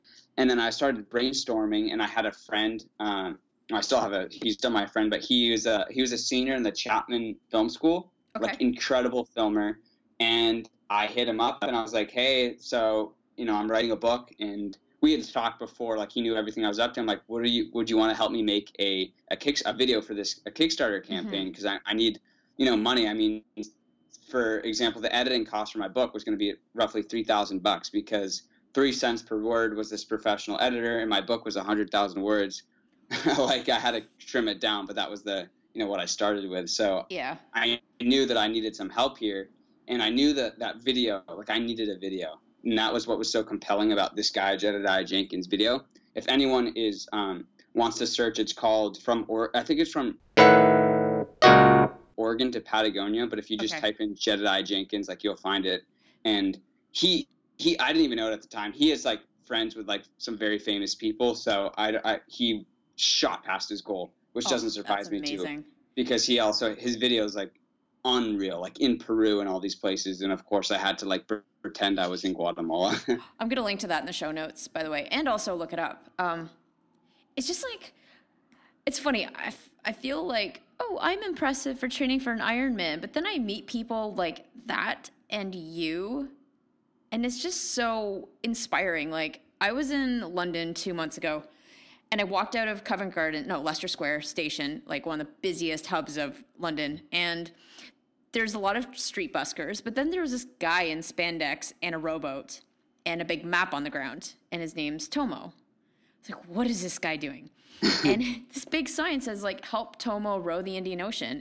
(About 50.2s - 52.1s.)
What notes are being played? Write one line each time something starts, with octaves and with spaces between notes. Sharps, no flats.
A2 D#3 B4 E5 F#5
C#2 A#2 F#4 D#5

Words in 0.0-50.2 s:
and then I started brainstorming, and I had a friend. Um, I still have a. He's still my friend, but he was a he was a senior in the Chapman Film School, okay. like incredible filmer. And I hit him up, and I was like, "Hey, so you know, I'm writing a book, and we had talked before. Like he knew everything I was up to. I'm like, what are you? Would you want to help me make a a kick a video for this a Kickstarter campaign? Because mm-hmm. I, I need you know money. I mean, for example, the editing cost for my book was going to be roughly three thousand bucks because three cents per word was this professional editor, and my book was a hundred thousand words. like I had to trim it down, but that was the you know what I started with. So yeah, I knew that I needed some help here, and I knew that that video, like I needed a video, and that was what was so compelling about this guy Jedidiah Jenkins video. If anyone is um, wants to search, it's called from or I think it's from